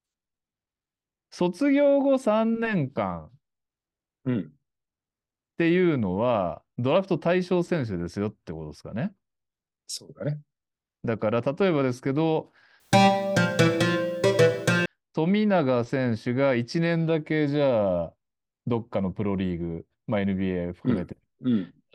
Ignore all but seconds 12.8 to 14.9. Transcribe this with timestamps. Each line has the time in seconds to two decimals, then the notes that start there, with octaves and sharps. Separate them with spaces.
12.93 G3
13.36 F3
13.59 E3
13.80 F3
14.24 G3
14.39 E3
14.67 F3